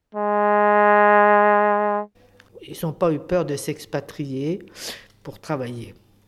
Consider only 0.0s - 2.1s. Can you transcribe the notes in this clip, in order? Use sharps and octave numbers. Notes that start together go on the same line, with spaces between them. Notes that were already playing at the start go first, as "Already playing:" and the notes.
G#3